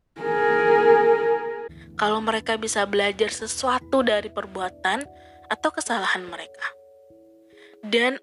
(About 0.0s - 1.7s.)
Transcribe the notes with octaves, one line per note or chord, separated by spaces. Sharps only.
G#4 A#4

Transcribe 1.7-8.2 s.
kalau mereka bisa belajar sesuatu dari perbuatan atau kesalahan mereka dan